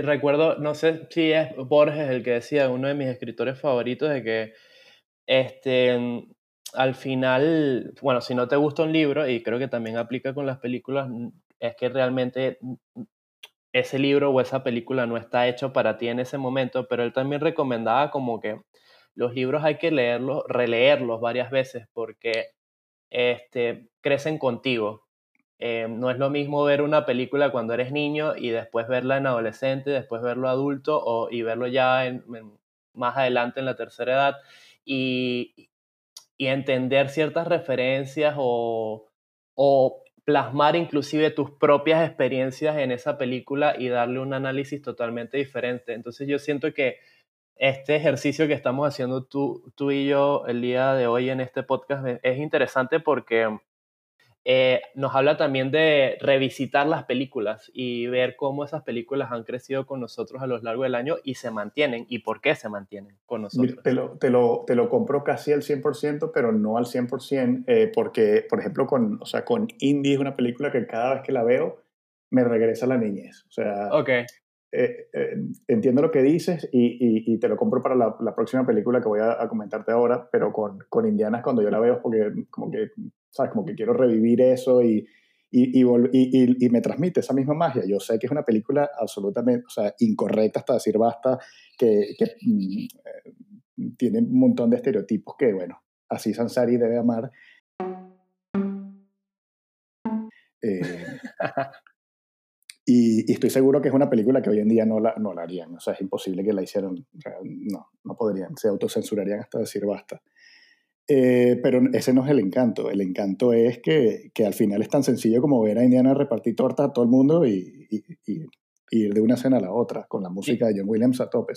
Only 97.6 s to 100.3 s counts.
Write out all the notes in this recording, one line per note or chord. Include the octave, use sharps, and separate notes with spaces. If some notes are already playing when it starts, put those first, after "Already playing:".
F#3
G3
A3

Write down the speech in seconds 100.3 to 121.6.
Eh, y, estoy seguro que es una película que hoy en día no la, no la harían. O sea, es imposible que la hicieran. O sea, no, no podrían. Se autocensurarían hasta decir basta. Eh, pero ese no es el encanto. El encanto es que, que, al final es tan sencillo como ver a Indiana repartir torta a todo el mundo y, y, y, ir de una escena a la otra con la música de John Williams a tope,